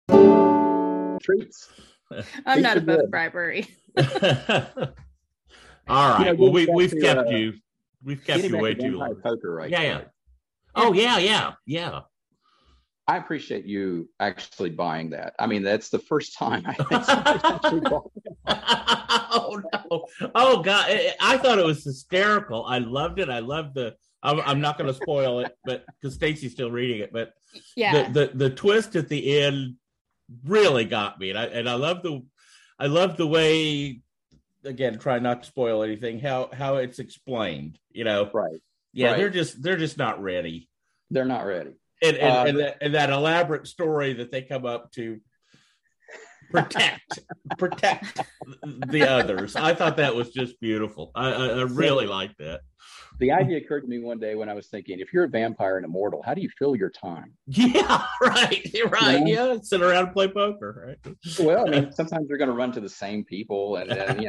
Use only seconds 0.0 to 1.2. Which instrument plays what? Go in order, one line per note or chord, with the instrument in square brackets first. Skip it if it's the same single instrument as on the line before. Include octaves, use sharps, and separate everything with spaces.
[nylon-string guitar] F#3 A3 D4 G4